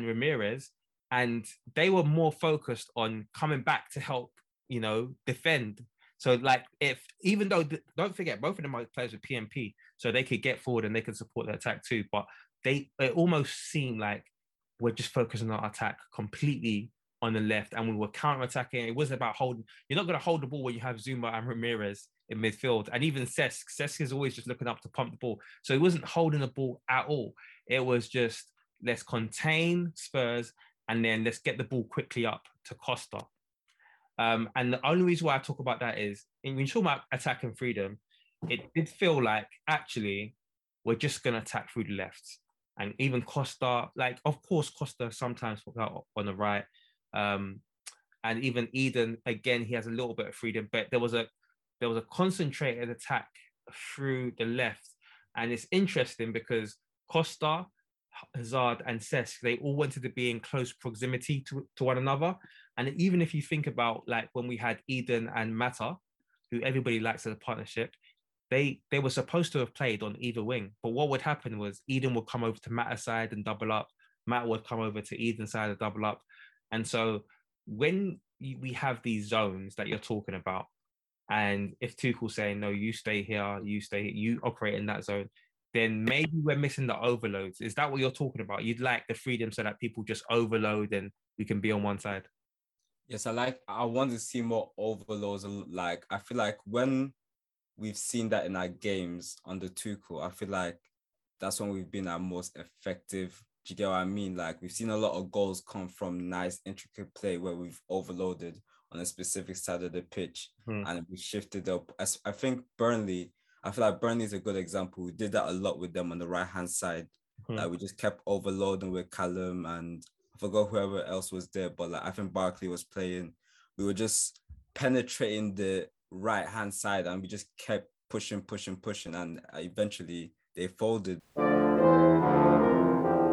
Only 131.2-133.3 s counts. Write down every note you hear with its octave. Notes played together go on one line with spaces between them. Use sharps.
D2 D3 F3 D5
E2 E3 C5
D2 D3 F3
F2 C3 E3 A#4
E2 D3 F3 G4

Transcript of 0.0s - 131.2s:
Ramires, and they were more focused on coming back to help, you know, defend. So like if even though don't forget both of them are players with PMP, so they could get forward and they could support the attack too. But they it almost seemed like we're just focusing on our attack completely on the left and we were counter-attacking. It wasn't about holding, you're not going to hold the ball when you have Zouma and Ramires in midfield. And even Cesc, Cesc is always just looking up to pump the ball. So he wasn't holding the ball at all. It was just let's contain Spurs and then let's get the ball quickly up to Costa. Um, and the only reason why I talk about that is when you talk about attack and freedom, it did feel like actually we're just going to attack through the left. And even Costa, like, of course, Costa sometimes out on the right. Um, and even Eden, again, he has a little bit of freedom, but there was a there was a concentrated attack through the left. And it's interesting because Costa, Hazard, and Cesc, they all wanted to be in close proximity to, to one another. And even if you think about like when we had Eden and Mata, who everybody likes as a partnership, they they were supposed to have played on either wing. But what would happen was Eden would come over to Mata's side and double up. Matt would come over to Eden's side and double up. And so when we have these zones that you're talking about, and if Tuchel's saying, no, you stay here, you stay you operate in that zone, then maybe we're missing the overloads. Is that what you're talking about? You'd like the freedom so that people just overload and we can be on one side. Yes, I like I want to see more overloads. Like I feel like when we've seen that in our games under Tuchel, I feel like that's when we've been our most effective do you get what I mean? Like we've seen a lot of goals come from nice, intricate play where we've overloaded on a specific side of the pitch hmm. and we shifted up. I think Burnley, I feel like Burnley is a good example. We did that a lot with them on the right hand side. Hmm. Like we just kept overloading with Callum and I forgot whoever else was there, but like I think Barkley was playing. We were just penetrating the right hand side and we just kept pushing, pushing, pushing, and eventually they folded